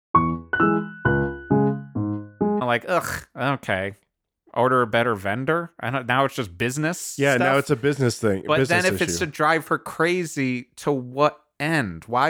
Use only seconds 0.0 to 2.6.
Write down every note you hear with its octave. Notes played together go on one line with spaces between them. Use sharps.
E2 C#6
F#6
E3 G#3 E6
C#2 F#6
C#3 G#3
G#2
G#3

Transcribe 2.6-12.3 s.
of like, ugh, okay. Order a better vendor. I don't. Now it's just business. Yeah, now it's a business thing. But business then if it's to drive her crazy, to what end? Why